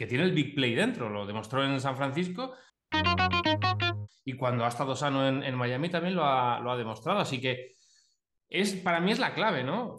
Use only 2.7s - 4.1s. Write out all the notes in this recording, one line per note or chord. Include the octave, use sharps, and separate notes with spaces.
F#2 D#4
F4
F#4
F4
G#2 D#4
F#4
F4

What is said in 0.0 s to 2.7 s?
que tiene el big play dentro. Lo demostró en San Francisco